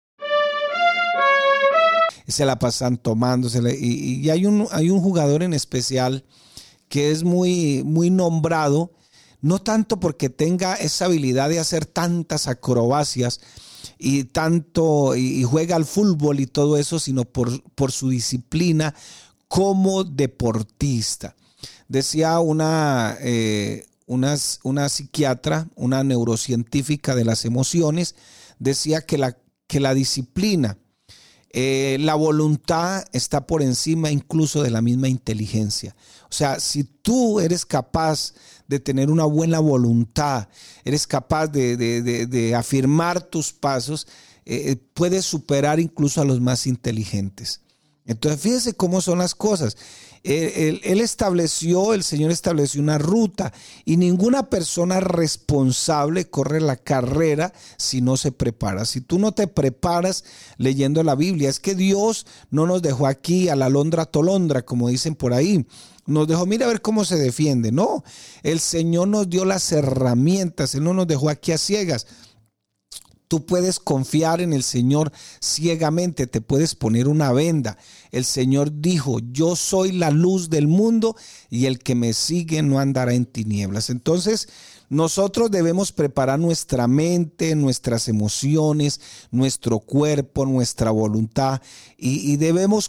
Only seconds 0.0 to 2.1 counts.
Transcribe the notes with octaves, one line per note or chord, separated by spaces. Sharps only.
D5
F5
C#5
E5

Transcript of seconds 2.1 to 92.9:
se la pasan tomándose. Y, y, hay, un, hay un jugador en especial que es muy, muy nombrado, no tanto porque tenga esa habilidad de hacer tantas acrobacias y tanto y, juega al fútbol y todo eso, sino por, por su disciplina, como deportista. Decía una, eh, una, una, psiquiatra, una neurocientífica de las emociones, decía que la, que la disciplina, eh, la voluntad está por encima incluso de la misma inteligencia. O sea, si tú eres capaz de tener una buena voluntad, eres capaz de, afirmar tus pasos, eh, puedes superar incluso a los más inteligentes. Entonces, fíjese cómo son las cosas. Él, estableció, el Señor estableció una ruta y ninguna persona responsable corre la carrera si no se prepara. Si tú no te preparas leyendo la Biblia, es que Dios no nos dejó aquí a la londra tolondra, como dicen por ahí. Nos dejó, mira a ver cómo se defiende. No, el Señor nos dio las herramientas, Él no nos dejó aquí a ciegas. Tú puedes confiar en el Señor ciegamente, te puedes poner una venda. El Señor dijo, yo soy la luz del mundo y el que me sigue no andará en tinieblas. Entonces, nosotros debemos preparar nuestra mente, nuestras emociones, nuestro cuerpo, nuestra voluntad y, debemos